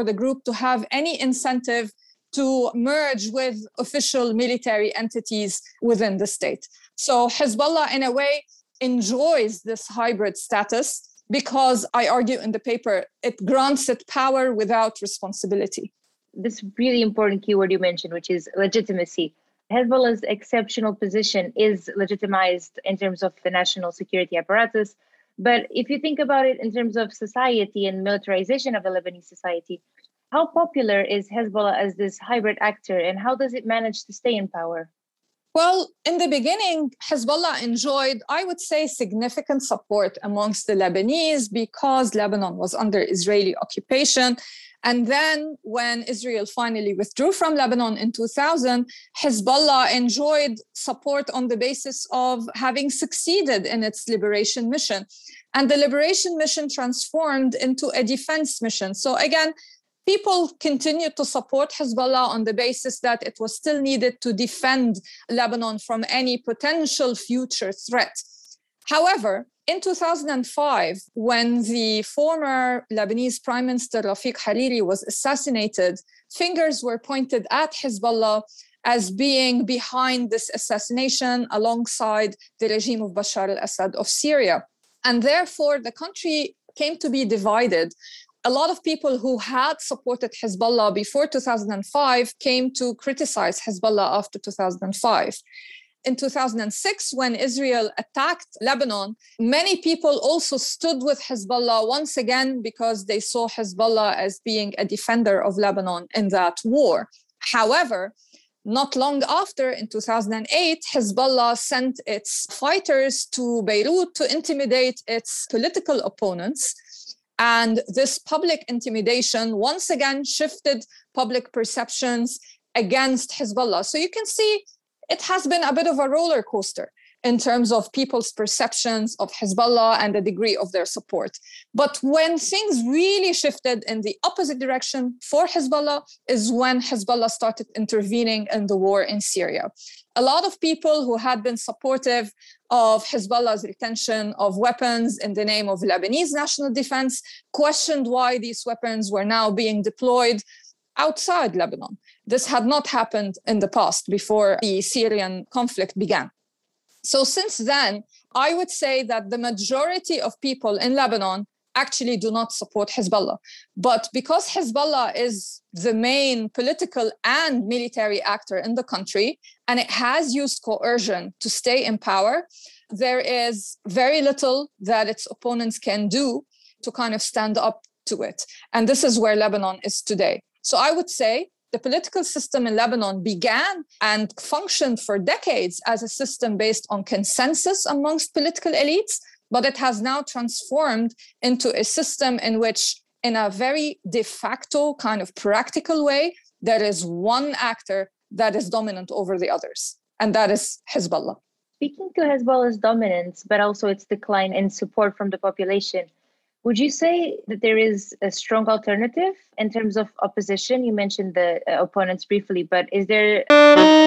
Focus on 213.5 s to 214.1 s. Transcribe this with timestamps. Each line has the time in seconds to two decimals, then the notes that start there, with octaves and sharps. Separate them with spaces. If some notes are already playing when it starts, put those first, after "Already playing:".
Already playing: D4
213.76 F#3 D#4